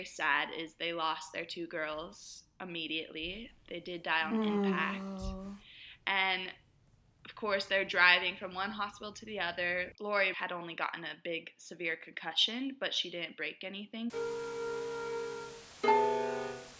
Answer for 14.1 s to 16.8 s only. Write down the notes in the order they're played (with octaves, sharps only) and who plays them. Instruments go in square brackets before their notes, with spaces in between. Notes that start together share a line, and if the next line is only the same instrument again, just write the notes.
[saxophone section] C#3 G#3 A#4
[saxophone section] C3 B3 [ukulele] G#4 A5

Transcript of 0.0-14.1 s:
sad: is they lost their two girls immediately. They did die on impact. And of course, they're driving from one hospital to the other. Lori had only gotten a big, severe concussion, but she didn't break anything,